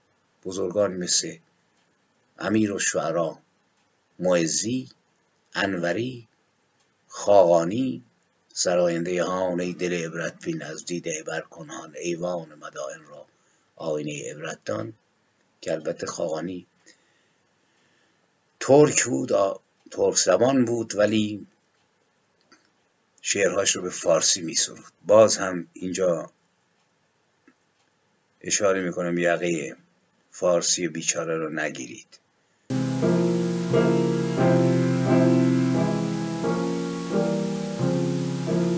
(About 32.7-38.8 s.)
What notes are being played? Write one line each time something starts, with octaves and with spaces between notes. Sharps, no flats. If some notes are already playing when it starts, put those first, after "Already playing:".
Already playing: C3 E3 G#3 C4 E4
F3 A#3 E4
C#3 F3 A#3 E4
C3 F3 C4 E4
C3 F3 C4 E4
E3 G#3 E4
F3 A#3 C#4
E3 G3 A#3
C#3 F3 C4
F3 A#3 E4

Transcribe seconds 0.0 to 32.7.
بزرگان مثل امیر و شعرا معزی انوری خاقانی سراینده هان ای دل عبرت بین از دید عبر کنان ایوان مدائن را آینه عبرت دان. که البته خاقانی ترک بود ترک زبان بود ولی شعرهاش رو به فارسی می سرود باز هم اینجا اشاره می‌کنم یقه فارسی بیچاره رو نگیرید.